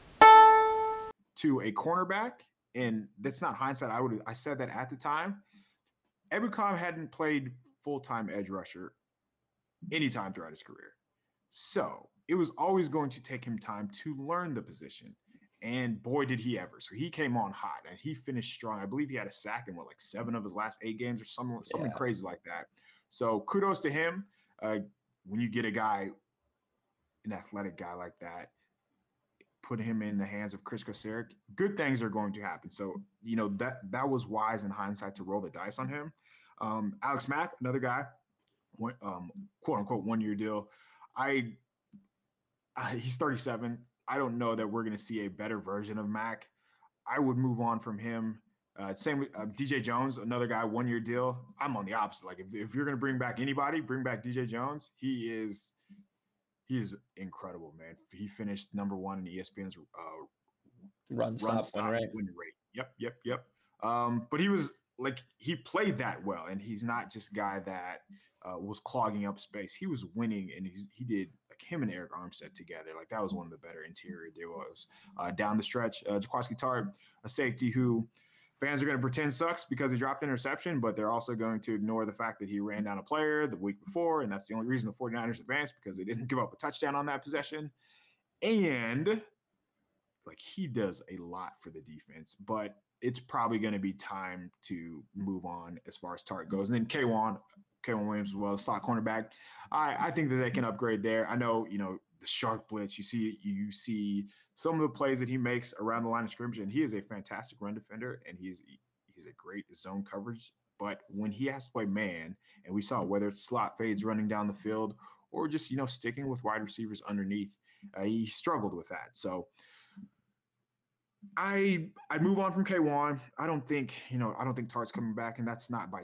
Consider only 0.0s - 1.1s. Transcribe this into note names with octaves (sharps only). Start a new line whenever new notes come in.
A4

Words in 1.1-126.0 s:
to a cornerback. And that's not hindsight. I would I said that at the time. Ebukam hadn't played full-time edge rusher anytime throughout his career. So it was always going to take him time to learn the position. And boy, did he ever. So he came on hot and he finished strong. I believe he had a sack in what, like seven of his last eight games or something, something yeah. crazy like that. So kudos to him. Uh, when you get a guy, an athletic guy like that, put him in the hands of Chris Kocurek, good things are going to happen. So you know that that was wise in hindsight to roll the dice on him. Um, Alex Mack, another guy, um, quote unquote one year deal. I, I he's 37. I don't know that we're going to see a better version of Mack. I would move on from him. Uh, same with uh, DJ Jones, another guy, one year deal. I'm on the opposite. Like if, if you're going to bring back anybody, bring back DJ Jones. He is he is incredible, man. He finished number one in ESPN's uh, run, run stop, win rate. win rate. Yep, yep, yep. Um, but he was like he played that well, and he's not just a guy that uh, was clogging up space. He was winning, and he, he did like him and Arik Armstead together. Like that was one of the better interior duos uh, down the stretch. Uh, Jaquiski Tartt, a safety who fans are going to pretend sucks because he dropped an interception, but they're also going to ignore the fact that he ran down a player the week before. And that's the only reason the 49ers advanced because they didn't give up a touchdown on that possession. And like he does a lot for the defense, but it's probably going to be time to move on as far as Tartt goes. And then K'Waun, K'Waun Williams as well, slot cornerback. I, I think that they can upgrade there. I know, you know, the shark blitz. You see, you see some of the plays that he makes around the line of scrimmage, and he is a fantastic run defender, and he's he's a great zone coverage. But when he has to play man, and we saw whether it's slot fades running down the field or just you know sticking with wide receivers underneath, uh, he struggled with that. So I I move on from K'Waun. I don't think you know I don't think Tartt's coming back, and that's not by